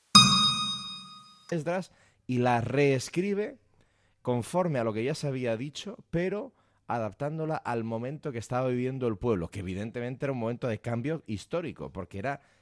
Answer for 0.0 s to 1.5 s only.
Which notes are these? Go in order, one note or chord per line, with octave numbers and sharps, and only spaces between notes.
D#6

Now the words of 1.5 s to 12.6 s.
Esdras y la reescribe conforme a lo que ya se había dicho, pero adaptándola al momento que estaba viviendo el pueblo, que evidentemente era un momento de cambio histórico, porque era